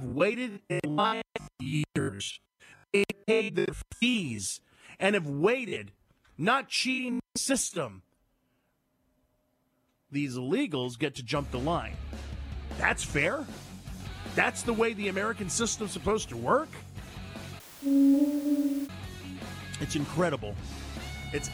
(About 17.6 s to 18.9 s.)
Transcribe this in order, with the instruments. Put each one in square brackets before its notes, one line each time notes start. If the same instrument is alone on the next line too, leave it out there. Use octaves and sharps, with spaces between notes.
[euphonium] C#4
D4
C#4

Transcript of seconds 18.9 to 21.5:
It's incredible. It's